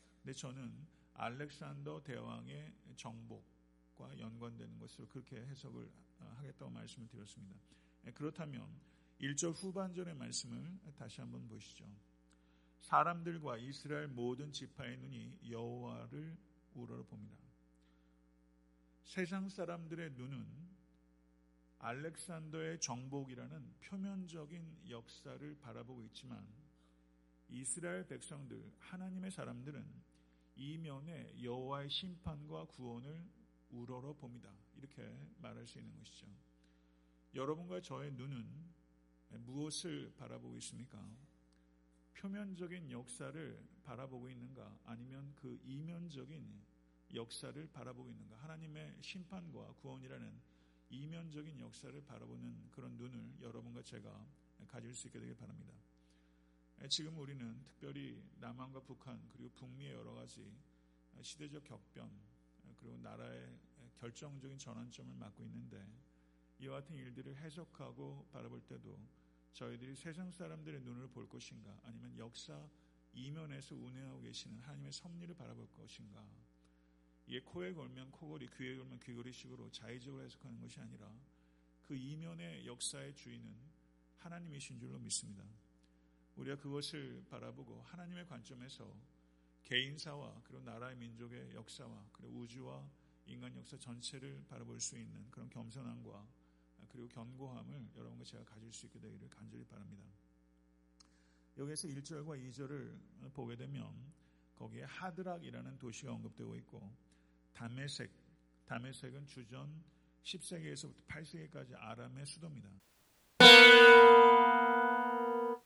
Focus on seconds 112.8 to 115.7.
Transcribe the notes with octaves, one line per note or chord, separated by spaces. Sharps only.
A#3 B3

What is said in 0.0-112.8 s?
근데 저는 알렉산더 대왕의 정복과 연관되는 것으로 그렇게 해석을 하겠다고 말씀을 드렸습니다. 그렇다면 1절 후반절의 말씀을 다시 한번 보시죠. 사람들과 이스라엘 모든 지파의 눈이 여호와를 우러러 봅니다. 세상 사람들의 눈은 알렉산더의 정복이라는 표면적인 역사를 바라보고 있지만 이스라엘 백성들, 하나님의 사람들은 이면에 여호와의 심판과 구원을 우러러 봅니다. 이렇게 말할 수 있는 것이죠. 여러분과 저의 눈은 무엇을 바라보고 있습니까? 표면적인 역사를 바라보고 있는가? 아니면 그 이면적인 역사를 바라보고 있는가? 하나님의 심판과 구원이라는 이면적인 역사를 바라보는 그런 눈을 여러분과 제가 가질 수 있게 되길 바랍니다. 지금 우리는 특별히 남한과 북한 그리고 북미의 여러 가지 시대적 격변 그리고 나라의 결정적인 전환점을 맞고 있는데 이와 같은 일들을 해석하고 바라볼 때도 저희들이 세상 사람들의 눈을 볼 것인가 아니면 역사 이면에서 운행하고 계시는 하나님의 섭리를 바라볼 것인가 이게 코에 걸면 코걸이 귀에 걸면 귀걸이식으로 자의적으로 해석하는 것이 아니라 그 이면의 역사의 주인은 하나님이신 줄로 믿습니다. 우리가 그것을 바라보고 하나님의 관점에서 개인사와 그리고 나라의 민족의 역사와 그리고 우주와 인간 역사 전체를 바라볼 수 있는 그런 겸손함과 그리고 견고함을 여러분과 제가 가질 수 있게 되기를 간절히 바랍니다. 여기에서 1절과 2절을 보게 되면 거기에 하드락이라는 도시가 언급되고 있고 다메색, 다메색은 주전 10세기에서부터 8세기까지 아람의 수도입니다.